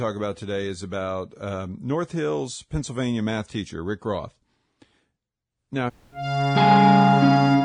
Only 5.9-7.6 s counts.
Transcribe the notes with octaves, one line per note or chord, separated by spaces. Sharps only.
C#3 F5
G3 G#4 G#5
C#4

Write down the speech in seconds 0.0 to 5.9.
talk about today is about um, North Hills, Pennsylvania math teacher Rick Roth. Now